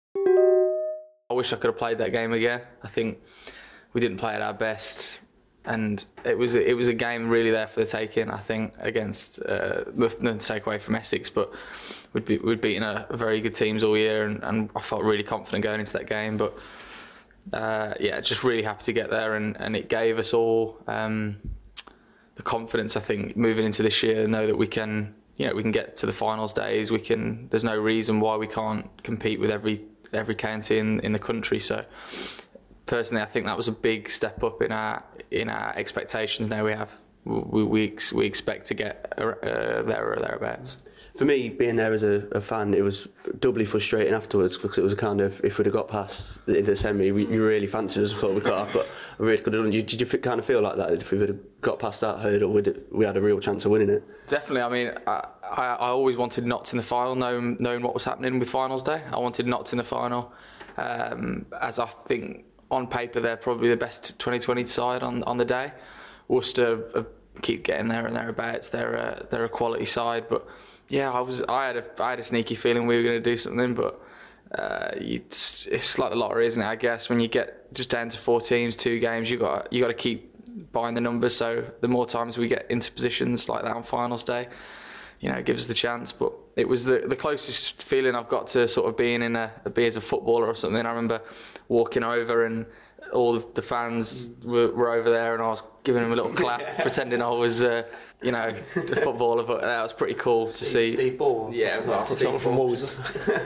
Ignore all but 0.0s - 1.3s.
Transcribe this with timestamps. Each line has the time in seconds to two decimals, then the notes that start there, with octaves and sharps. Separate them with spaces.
0.15 G4
0.26 F#4
0.37 D#5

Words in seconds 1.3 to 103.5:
wish I could have played that game again. I think we didn't play at our best, and it was it was a game really there for the taking. I think against uh, nothing to take away from Essex, but we'd be, we'd beaten a, a very good teams all year, and, and I felt really confident going into that game, but uh, yeah, just really happy to get there, and, and it gave us all um, the confidence. I think moving into this year, to know that we can, you know, we can get to the finals days. We can. There's no reason why we can't compete with every every county in, in the country. So personally, I think that was a big step up in our in our expectations. Now we have we we, we expect to get uh, there or thereabouts. For me, being there as a, a fan, it was doubly frustrating afterwards because it was a kind of if we'd have got past the, the semi, we, we really fancied us. Thought we'd got, but I really could have done. Did, did you kind of feel like that if we would have got past that hurdle, we'd, we had a real chance of winning it? Definitely. I mean, I, I, I always wanted Notts in the final, knowing knowing what was happening with finals day. I wanted Notts in the final, um, as I think on paper they're probably the best 2020 side on on the day. Worcester uh, keep getting there and thereabouts. They're a, they're a quality side, but yeah, I was I had a I had a sneaky feeling we were going to do something, but uh, it's it's like the lottery, isn't it? I guess when you get just down to four teams, two games, you got you got to keep buying the numbers. So the more times we get into positions like that on finals day, you know, it gives us the chance. But it was the the closest feeling I've got to sort of being in a, a be as a footballer or something. I remember walking over and all the fans were, were, over there, and I was giving them a little clap, pretending I was, uh, you know, the footballer. But that was pretty cool to Steve, see. Steve Ball. Yeah, well, from, Steve from Ball. Wolves.